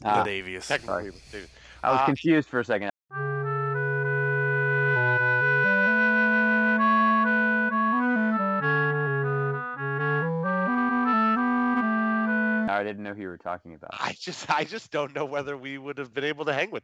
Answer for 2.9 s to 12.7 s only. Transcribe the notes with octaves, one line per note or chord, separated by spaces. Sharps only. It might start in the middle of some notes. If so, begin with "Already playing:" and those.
C#3 G4
A4
B4
B4
B2
B2
C#3
G3
A3
C#5
B4
A3 C#5
B3
B4
A3
A4
G3
D3 C#4
C#4
C#3
B3
B3
C#3 C#4
D3 C#4
E3
F#3 G4
B3
G4
B3
A4
A3
B3 G4
B3
A3
B4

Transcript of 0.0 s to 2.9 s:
Ah, Davius. technically, Latavius. I was Uh, confused for a second.